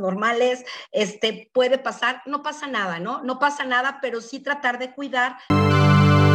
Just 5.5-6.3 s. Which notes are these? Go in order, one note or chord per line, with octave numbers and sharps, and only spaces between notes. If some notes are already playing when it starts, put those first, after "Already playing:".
Already playing: G2 D3 C6 E6
D6 F#6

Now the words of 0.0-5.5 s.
normales, este, puede pasar, no pasa nada, ¿no? No pasa nada, pero sí tratar de cuidar